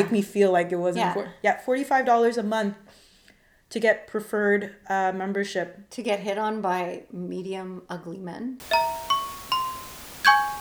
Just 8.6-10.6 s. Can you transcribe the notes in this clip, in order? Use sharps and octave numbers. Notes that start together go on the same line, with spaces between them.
E5 A#5
C#6
C6
G#5 C#6 G6 G#6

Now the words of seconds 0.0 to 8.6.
make me feel like it wasn't. Yeah. For, yeah, forty five dollars a month to get preferred uh, membership. To get hit on by medium ugly men.